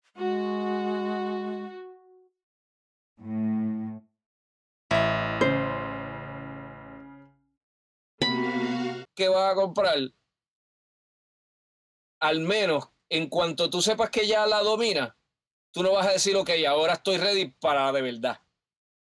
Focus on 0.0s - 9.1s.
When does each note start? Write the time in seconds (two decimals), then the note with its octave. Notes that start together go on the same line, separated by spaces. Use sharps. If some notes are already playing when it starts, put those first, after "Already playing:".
0.16 G#3 F#4
3.22 A2
4.91 A1 E4 D#5
5.41 C#3 C5
8.22 C3 A#3 B3 F#4 F5 B5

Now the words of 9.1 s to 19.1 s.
que vas a comprar, al menos en cuanto tú sepas que ya la domina, tú no vas a decir, ok, ahora estoy ready para de verdad.